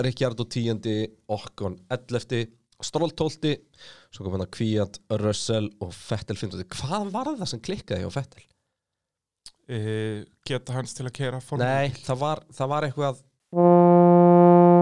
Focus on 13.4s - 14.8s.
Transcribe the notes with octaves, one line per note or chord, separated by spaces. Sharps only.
F3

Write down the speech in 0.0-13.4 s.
Ricciardo 10. Okkon 11. Stroll 12. Svo kom hann að Kvíat, Russell og Fettel 15. Hvað var það sem klikkaði á Fettel? uh, Geta hans til að kera form Nei, það var, það var eitthvað